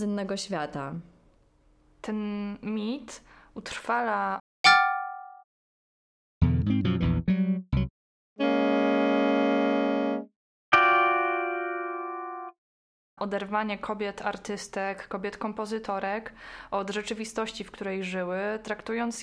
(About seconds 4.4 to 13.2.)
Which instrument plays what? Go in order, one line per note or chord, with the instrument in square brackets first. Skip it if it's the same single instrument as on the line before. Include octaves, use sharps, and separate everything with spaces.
[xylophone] F#5 G5 D6 F6 A6
[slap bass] E2 B2 D3
G#2 C4
F#2 B2 F3
A#1 E2 E3
F#3 G3
C2 F#3
[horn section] G#3 A#3 C#4
[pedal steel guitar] F4 F#4 D5 G5